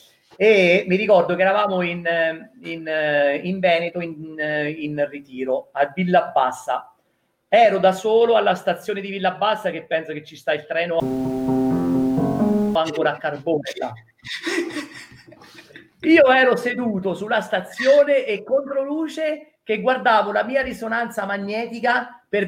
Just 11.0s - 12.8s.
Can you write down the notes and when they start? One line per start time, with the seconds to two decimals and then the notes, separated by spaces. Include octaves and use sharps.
11.01 C3
11.25 C3
11.48 C3
11.70 F2
11.94 C3
12.17 F#1
12.40 G#3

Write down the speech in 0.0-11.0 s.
E mi ricordo che eravamo in, in, in Veneto in, in, ritiro a Villa Bassa. Ero da solo alla stazione di Villa Bassa che penso che ci sta il treno